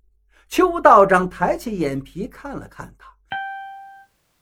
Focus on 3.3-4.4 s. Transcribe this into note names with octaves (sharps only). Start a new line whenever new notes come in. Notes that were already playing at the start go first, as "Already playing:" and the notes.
G5